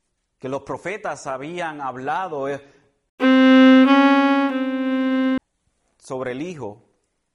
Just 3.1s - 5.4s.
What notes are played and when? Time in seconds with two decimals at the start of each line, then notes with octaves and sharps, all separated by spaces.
3.20 C4
3.87 C#4
4.52 C4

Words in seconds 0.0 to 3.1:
que los profetas habían hablado